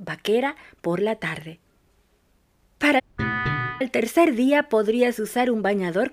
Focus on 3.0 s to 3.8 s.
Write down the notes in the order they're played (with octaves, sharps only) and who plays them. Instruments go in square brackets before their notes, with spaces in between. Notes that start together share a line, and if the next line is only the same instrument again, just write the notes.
[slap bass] A2 C3 [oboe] B3
[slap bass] B2 D3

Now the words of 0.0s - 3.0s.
vaquera por la tarde. Para